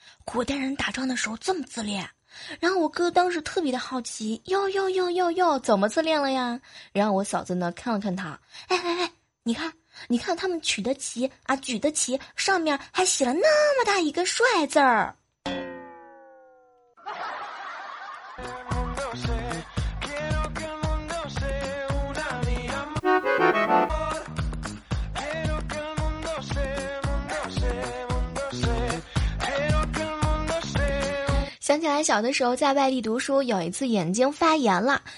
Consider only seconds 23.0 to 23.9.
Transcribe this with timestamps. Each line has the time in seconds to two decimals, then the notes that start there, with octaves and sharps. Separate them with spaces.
23.05 D#4 F#4
23.25 C#4 G#4 B4 C5
23.39 E3 D#4 F4 F#4 A4 G5
23.53 G#3 D#5 E5 C#6
23.67 F3 F#3 A3 B3 D4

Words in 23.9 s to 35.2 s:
想起来小的时候在外地读书，有一次眼睛发炎了，